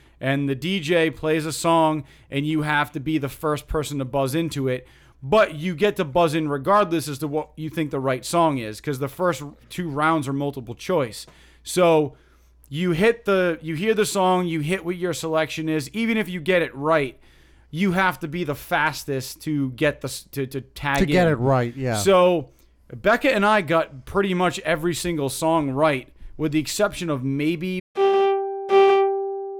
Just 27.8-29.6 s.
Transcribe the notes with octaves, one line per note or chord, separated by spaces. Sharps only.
G4
G4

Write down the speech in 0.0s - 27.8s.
and the DJ plays a song and you have to be the first person to buzz into it. But you get to buzz in regardless as to what you think the right song is because the first two rounds are multiple choice. So you hit the you hear the song, you hit what your selection is, even if you get it right, you have to be the fastest to get the to, to tag it. To get it right, yeah. So Becca and I got pretty much every single song right, with the exception of maybe